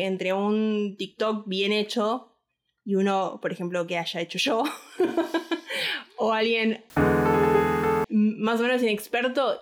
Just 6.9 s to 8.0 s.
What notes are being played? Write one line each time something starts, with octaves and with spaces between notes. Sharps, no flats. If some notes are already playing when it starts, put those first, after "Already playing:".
E2 D3 G#3
A4
G#4
A4
G#4
A4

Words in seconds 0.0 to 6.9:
entre un TikTok bien hecho y uno, por ejemplo, que haya hecho yo. o alguien